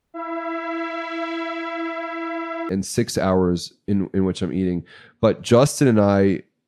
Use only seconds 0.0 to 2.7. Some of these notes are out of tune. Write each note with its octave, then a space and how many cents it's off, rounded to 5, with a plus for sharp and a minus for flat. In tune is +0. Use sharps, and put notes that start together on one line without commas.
E4 +0 E5 +35